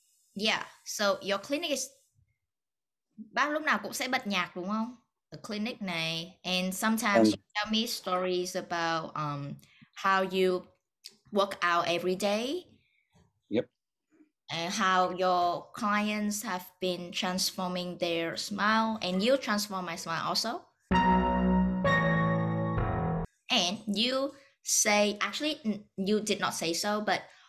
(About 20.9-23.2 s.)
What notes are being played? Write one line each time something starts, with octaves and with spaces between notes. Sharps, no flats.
B1 F#3 A#5
A2 E3 C#5 C#6 A#6
E1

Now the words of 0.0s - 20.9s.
yeah, so your clinic is bác lúc nào cũng sẽ bật nhạc đúng không? The clinic này and sometimes um, you tell me stories about um how you work out every day Yep. and how your clients have been transforming their smile and you transform my smile also